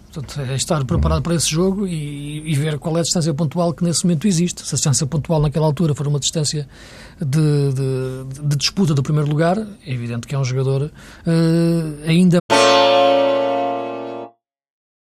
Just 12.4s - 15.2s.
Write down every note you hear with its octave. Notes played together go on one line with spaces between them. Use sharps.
A#2 A3 C#4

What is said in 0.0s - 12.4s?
Portanto, é estar preparado para esse jogo e, e, ver qual é a distância pontual que nesse momento existe. Se a distância pontual naquela altura for uma distância de, de, de disputa do primeiro lugar, é evidente que é um jogador uh, ainda